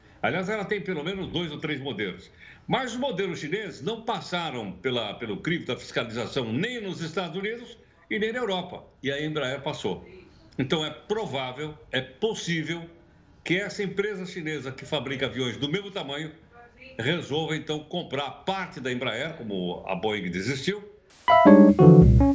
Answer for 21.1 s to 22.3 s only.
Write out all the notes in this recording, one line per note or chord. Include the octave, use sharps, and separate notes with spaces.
E5 F5 B5
G3 G#3 D4 D#4 C#5
D3 E3 F3 F#4
C2 A#2
C#4